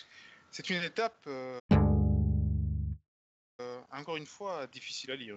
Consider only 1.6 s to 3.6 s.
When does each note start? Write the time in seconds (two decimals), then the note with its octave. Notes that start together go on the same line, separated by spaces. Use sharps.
1.71 D2 G2 D3 G#3